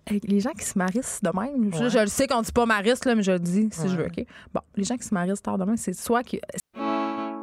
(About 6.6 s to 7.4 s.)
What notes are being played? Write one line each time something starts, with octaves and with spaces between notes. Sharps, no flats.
A3 C#4 E4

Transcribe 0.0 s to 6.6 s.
les gens qui se marissent de même, je, Ouais. je le sais qu'on dit pas marisse, là, mais je le dis si Ouais. je veux, OK? Bon, les gens qui se marissent tard de même, c'est soit que